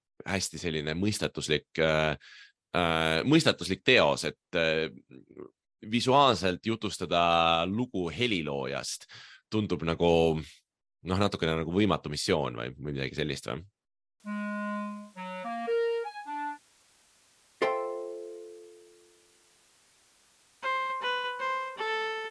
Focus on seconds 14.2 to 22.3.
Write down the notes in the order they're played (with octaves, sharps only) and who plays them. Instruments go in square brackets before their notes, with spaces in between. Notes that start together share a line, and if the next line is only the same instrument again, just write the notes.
[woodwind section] G#3
F#3
A#3
A#4
G#5
D4
[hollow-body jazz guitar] F4 A4 C5 E5 G5 C6
[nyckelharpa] C5
B4
C5
A4